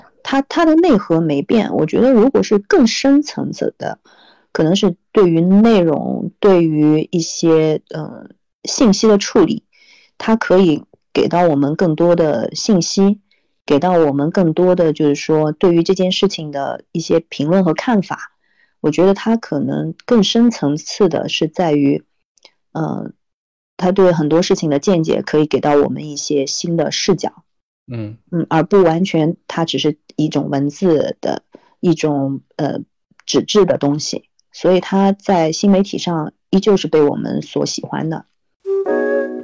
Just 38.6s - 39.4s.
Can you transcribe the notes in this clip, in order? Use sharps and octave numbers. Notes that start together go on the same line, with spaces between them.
G4
B3 D#4 F#4 G#4 C#5